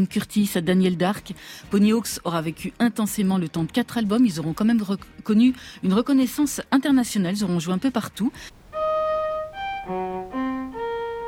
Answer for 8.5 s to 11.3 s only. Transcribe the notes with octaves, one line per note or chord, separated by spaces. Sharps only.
D#5
G5
F#3
C4
A#4